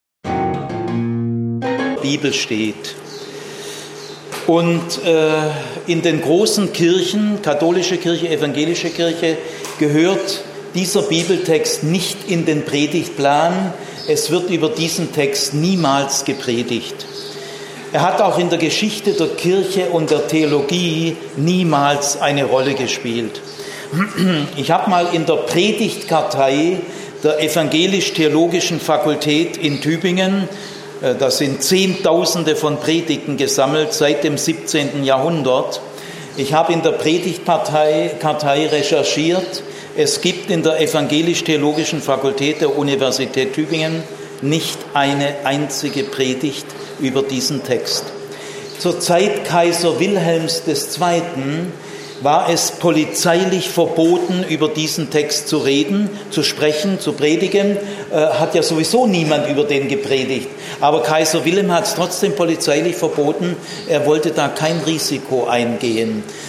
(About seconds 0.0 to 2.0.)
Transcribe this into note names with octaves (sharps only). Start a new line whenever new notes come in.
F2 A2 C3 D#3 E3 F#3
C#2
A2 F3
A#2
C4 B4 A#5
C4 A4 C#5 G#5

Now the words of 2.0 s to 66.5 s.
Bibel steht. Und äh, in den großen Kirchen, katholische Kirche, evangelische Kirche, gehört dieser Bibeltext nicht in den Predigtplan. Es wird über diesen Text niemals gepredigt. Er hat auch in der Geschichte der Kirche und der Theologie niemals eine Rolle gespielt. Ich habe mal in der Predigtkartei der Evangelisch-Theologischen Fakultät in Tübingen da sind Zehntausende von Predigten gesammelt seit dem 17. Jahrhundert. Ich habe in der Predigtkartei recherchiert. Es gibt in der Evangelisch-Theologischen Fakultät der Universität Tübingen nicht eine einzige Predigt über diesen Text. Zur Zeit Kaiser Wilhelms II war es polizeilich verboten, über diesen Text zu reden, zu sprechen, zu predigen. Äh, hat ja sowieso niemand über den gepredigt. Aber Kaiser Wilhelm hat es trotzdem polizeilich verboten. Er wollte da kein Risiko eingehen.